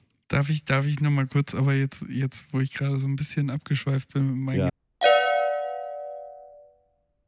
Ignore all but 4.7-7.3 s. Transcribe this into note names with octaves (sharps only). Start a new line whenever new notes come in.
B4 D5 F5 F#5